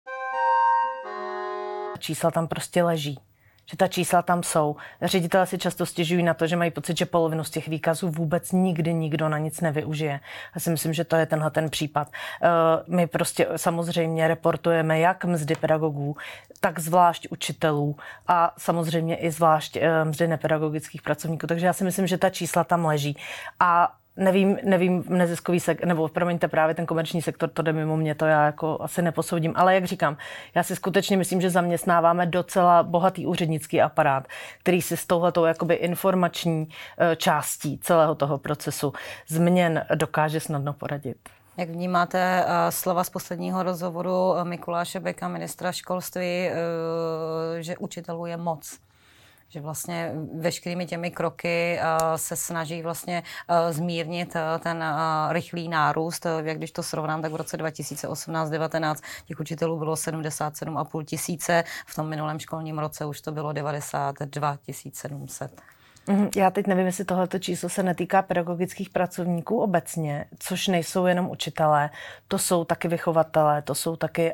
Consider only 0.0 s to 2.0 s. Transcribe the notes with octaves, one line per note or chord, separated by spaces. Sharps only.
C5 G5
C5 A#5
G#3 F#4 G#4